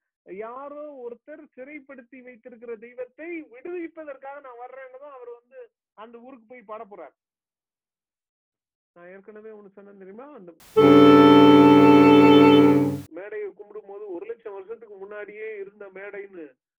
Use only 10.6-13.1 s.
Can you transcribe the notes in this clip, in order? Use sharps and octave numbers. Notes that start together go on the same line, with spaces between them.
G2 C#3 A4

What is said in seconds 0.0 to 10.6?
யாரோ ஒருத்தர் சிறைப்படுத்தி வைத்திருக்கிற தெய்வத்தை விடுவிப்பதற்காக நான் வர்றேன்னு தான் அவர் வந்து அந்த ஊருக்கு போய் பாட போறார். நான் ஏற்கனவே ஒண்ணு சொன்னேன் தெரியுமா? அந்த